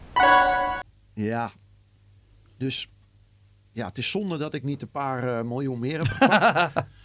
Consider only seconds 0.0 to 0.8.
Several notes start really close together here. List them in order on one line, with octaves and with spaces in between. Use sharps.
B5 F#5 C#5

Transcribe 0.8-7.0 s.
ja, dus ja, het is zonde dat ik niet een paar miljoen meer heb gepakt.